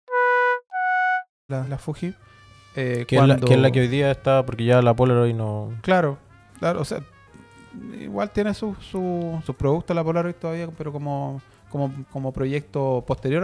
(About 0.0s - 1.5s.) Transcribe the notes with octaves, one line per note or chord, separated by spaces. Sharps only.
B4
F#5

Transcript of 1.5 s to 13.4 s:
la, la Fuji. eh, que es la que hoy día está, porque ya la Polaroid no... Claro, claro, o sea, igual tiene sus su, sus productos la Polaroid todavía, pero como, como, como proyecto posterior